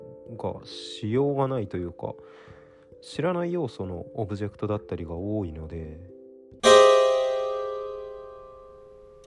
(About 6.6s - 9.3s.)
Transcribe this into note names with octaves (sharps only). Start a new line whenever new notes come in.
G4 G#4 C5 D#5 E5 G5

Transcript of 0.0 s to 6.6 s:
がしようがないというか知らない要素のオブジェクトだったりが多いので